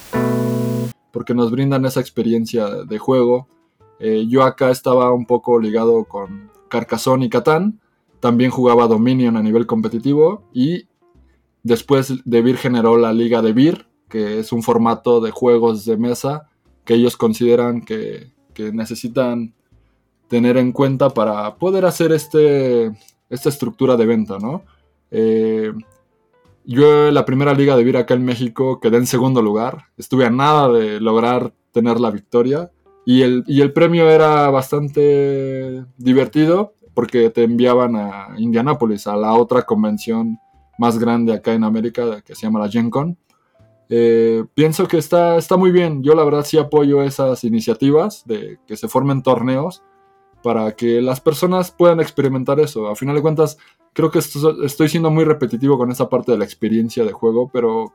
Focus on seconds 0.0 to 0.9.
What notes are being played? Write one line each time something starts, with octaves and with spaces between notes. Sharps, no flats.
B2 A3 B4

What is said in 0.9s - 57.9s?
porque nos brindan esa experiencia de juego. Eh, yo acá estaba un poco ligado con Carcassonne y Catán, también jugaba Dominion a nivel competitivo y después de Vir generó la Liga de Vir, que es un formato de juegos de mesa que ellos consideran que, necesitan tener en cuenta para poder hacer este, esta estructura de venta, ¿no? Eh, yo la primera liga de Vir acá en México quedé en segundo lugar. Estuve a nada de lograr tener la victoria. Y el, el premio era bastante divertido porque te enviaban a Indianápolis, a la otra convención más grande acá en América que se llama la Gen Con. Eh, pienso que está, está muy bien. Yo la verdad sí apoyo esas iniciativas de que se formen torneos para que las personas puedan experimentar eso. A final de cuentas, creo que estoy siendo muy repetitivo con esa parte de la experiencia de juego, pero